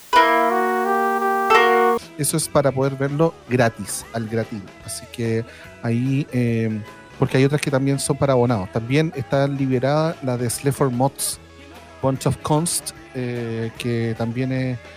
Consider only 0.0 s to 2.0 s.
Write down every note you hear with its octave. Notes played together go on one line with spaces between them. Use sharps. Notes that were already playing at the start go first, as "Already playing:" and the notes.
B4
A#3 E4 A#4
F#4
G4
G4
A4
A#3 F#4 A#4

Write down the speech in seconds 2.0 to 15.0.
eso es para poder verlo gratis, al gratis. Así que ahí, eh, porque hay otras que también son para abonados. También está liberada la de Sleaford Mods, Bunch of Const, que también es